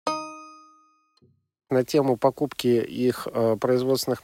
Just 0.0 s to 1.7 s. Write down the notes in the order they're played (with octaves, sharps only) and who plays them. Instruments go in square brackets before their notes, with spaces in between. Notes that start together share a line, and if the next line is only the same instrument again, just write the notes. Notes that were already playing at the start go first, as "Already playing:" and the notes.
[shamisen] D#4 [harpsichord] D#6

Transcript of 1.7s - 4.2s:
на тему покупки их э, производственных